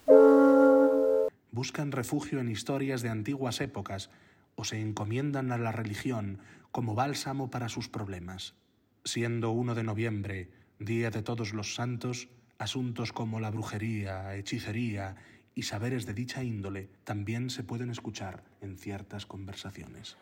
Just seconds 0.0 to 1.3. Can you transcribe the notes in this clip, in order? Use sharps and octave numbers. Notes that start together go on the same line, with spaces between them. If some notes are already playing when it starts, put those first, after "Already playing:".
C#4 A4 C5 D#5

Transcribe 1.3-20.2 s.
buscan refugio en historias de antiguas épocas o se encomiendan a la religión como bálsamo para sus problemas. Siendo 1 de noviembre, Día de Todos los Santos, asuntos como la brujería, hechicería y saberes de dicha índole también se pueden escuchar en ciertas conversaciones.